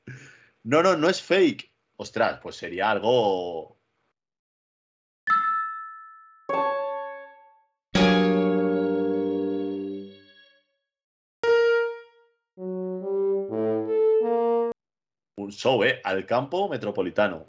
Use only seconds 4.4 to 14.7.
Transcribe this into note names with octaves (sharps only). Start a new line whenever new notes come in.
E6 A6
C#5 A5
G2 F#3 A#3 C#5 G#5 D#6
A#4
F#3
G3
A2
A4
A#3